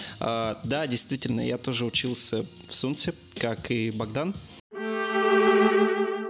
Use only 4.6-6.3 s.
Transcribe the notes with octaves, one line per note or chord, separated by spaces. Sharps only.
A3 G4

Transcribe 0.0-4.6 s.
А, да, действительно, я тоже учился в Сунце, как и Богдан,